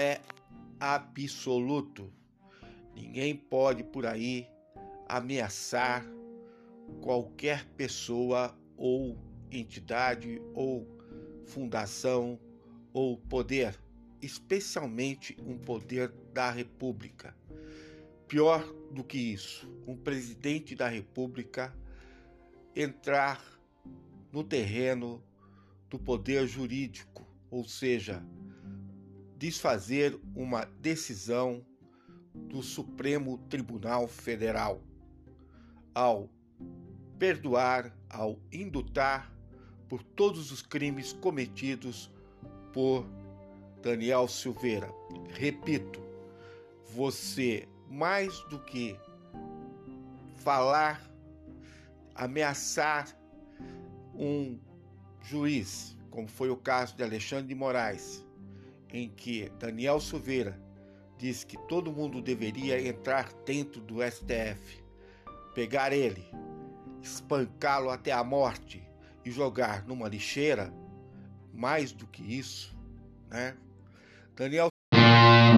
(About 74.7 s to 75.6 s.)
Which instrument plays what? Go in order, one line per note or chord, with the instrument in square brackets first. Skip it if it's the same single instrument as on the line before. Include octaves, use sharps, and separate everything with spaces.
[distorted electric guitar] A#2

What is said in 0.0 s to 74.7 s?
é absoluto. Ninguém pode por aí ameaçar qualquer pessoa ou entidade ou fundação ou poder, especialmente um poder da República. Pior do que isso, um presidente da República entrar no terreno do poder jurídico, ou seja, desfazer uma decisão do Supremo Tribunal Federal ao perdoar, ao indutar por todos os crimes cometidos por Daniel Silveira. Repito, você mais do que falar, ameaçar um juiz, como foi o caso de Alexandre de Moraes, em que Daniel Silveira disse que todo mundo deveria entrar dentro do STF pegar ele, espancá-lo até a morte e jogar numa lixeira, mais do que isso, né? Daniel